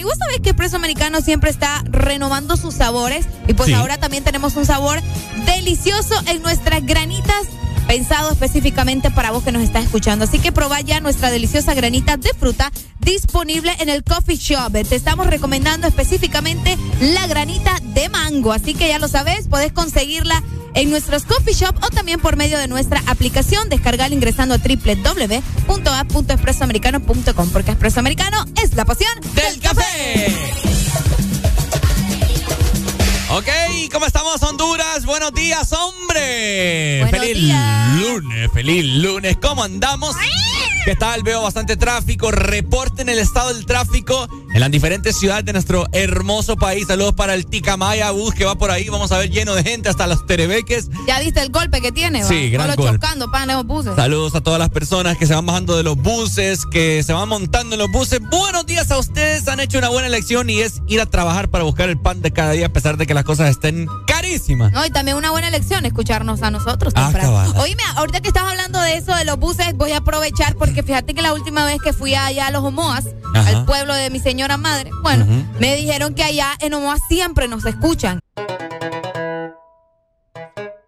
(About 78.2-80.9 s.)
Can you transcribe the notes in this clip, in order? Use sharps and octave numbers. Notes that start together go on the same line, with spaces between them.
G#3
F#3
E3
E3
E3
E3
F#3
E3
E3
G#3